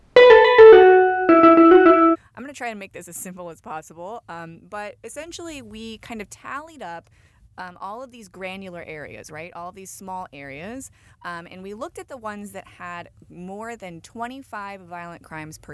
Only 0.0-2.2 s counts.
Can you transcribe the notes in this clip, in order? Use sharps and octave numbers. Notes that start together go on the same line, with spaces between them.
B4
A4
B4
A4
F#4
E4
E4
E4
F#4
E4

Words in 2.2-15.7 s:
I'm going to try and make this as simple as possible. Um, but essentially, we kind of tallied up um, all of these granular areas, right? All of these small areas. Um, and we looked at the ones that had more than 25 violent crimes per